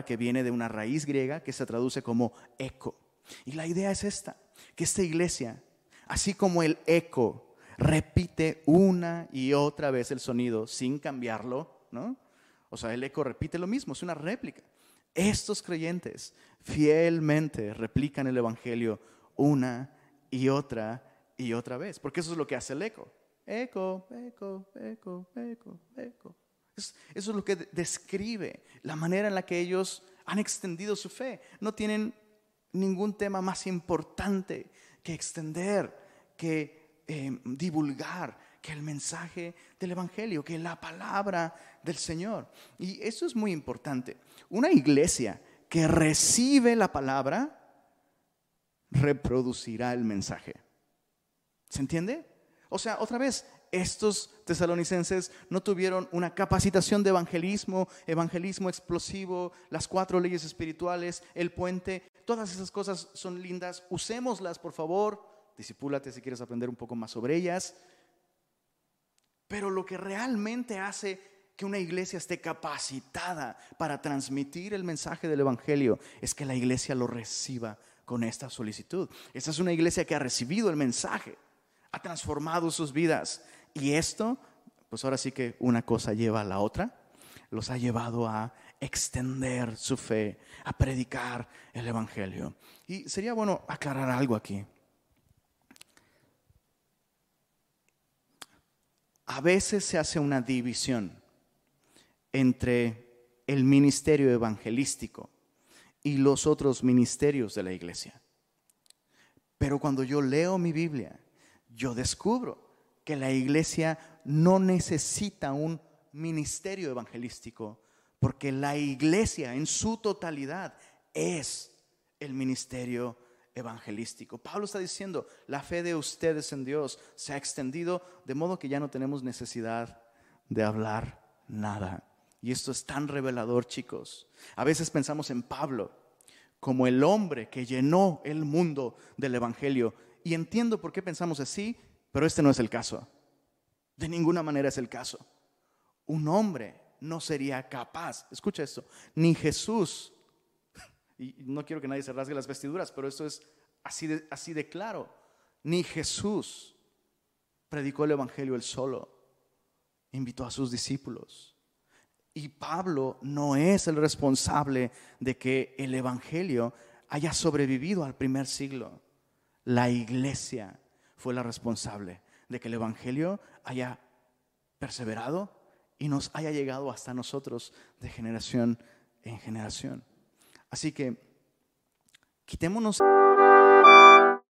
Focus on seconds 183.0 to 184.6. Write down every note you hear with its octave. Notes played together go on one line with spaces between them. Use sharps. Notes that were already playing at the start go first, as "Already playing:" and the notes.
Already playing: B3 D4 G4
B3 D4 G4
G3 B3 E4 G4 D6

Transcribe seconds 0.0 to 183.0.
que viene de una raíz griega que se traduce como eco. Y la idea es esta que esta iglesia, así como el eco, repite una y otra vez el sonido sin cambiarlo, ¿no? O sea, el eco repite lo mismo, es una réplica. Estos creyentes fielmente replican el Evangelio una y otra y otra vez, porque eso es lo que hace el eco. Eco, eco, eco, eco, eco. Eso es lo que describe la manera en la que ellos han extendido su fe. No tienen ningún tema más importante que extender, que eh, divulgar, que el mensaje del Evangelio, que la palabra del Señor. Y eso es muy importante. Una iglesia que recibe la palabra reproducirá el mensaje. ¿Se entiende? O sea, otra vez, estos tesalonicenses no tuvieron una capacitación de evangelismo, evangelismo explosivo, las cuatro leyes espirituales, el puente, todas esas cosas son lindas, usémoslas por favor, disipúlate si quieres aprender un poco más sobre ellas. Pero lo que realmente hace que una iglesia esté capacitada para transmitir el mensaje del Evangelio es que la iglesia lo reciba con esta solicitud. Esta es una iglesia que ha recibido el mensaje, ha transformado sus vidas y esto, pues ahora sí que una cosa lleva a la otra, los ha llevado a extender su fe, a predicar el Evangelio. Y sería bueno aclarar algo aquí. A veces se hace una división entre el ministerio evangelístico y los otros ministerios de la iglesia. Pero cuando yo leo mi Biblia, yo descubro que la iglesia no necesita un ministerio evangelístico, porque la iglesia en su totalidad es el ministerio evangelístico. Pablo está diciendo, la fe de ustedes en Dios se ha extendido de modo que ya no tenemos necesidad de hablar nada. Y esto es tan revelador, chicos. A veces pensamos en Pablo como el hombre que llenó el mundo del Evangelio. Y entiendo por qué pensamos así, pero este no es el caso. De ninguna manera es el caso. Un hombre no sería capaz, escucha esto, ni Jesús, y no quiero que nadie se rasgue las vestiduras, pero esto es así de, así de claro, ni Jesús predicó el Evangelio él solo, invitó a sus discípulos. Y Pablo no es el responsable de que el Evangelio haya sobrevivido al primer siglo. La iglesia fue la responsable de que el Evangelio haya perseverado y nos haya llegado hasta nosotros de generación en generación. Así que quitémonos